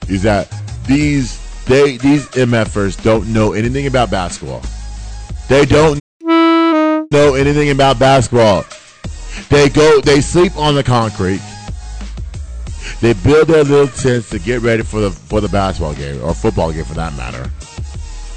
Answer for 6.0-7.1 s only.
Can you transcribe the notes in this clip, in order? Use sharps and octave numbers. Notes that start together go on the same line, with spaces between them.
E4
D#4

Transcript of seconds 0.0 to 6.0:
is that these they these MFers don't know anything about basketball. They don't